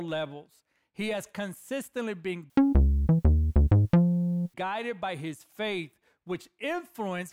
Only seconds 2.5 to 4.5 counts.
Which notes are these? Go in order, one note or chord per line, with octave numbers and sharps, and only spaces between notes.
C#4
C#2
E3
D#2
D2
G#2
F3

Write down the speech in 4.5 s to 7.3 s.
guided by his faith, which influenced